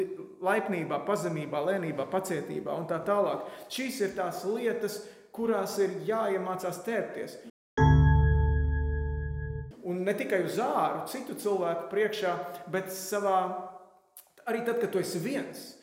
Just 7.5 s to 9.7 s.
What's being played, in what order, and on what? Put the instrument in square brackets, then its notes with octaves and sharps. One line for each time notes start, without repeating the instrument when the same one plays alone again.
[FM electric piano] G1 D2 A2 C3 A4 G#6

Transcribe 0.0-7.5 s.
laipnībā, pazemībā, lēnībā, pacietībā un tā tālāk. Šīs ir tās lietas, kurās ir jāiemācās tērpties.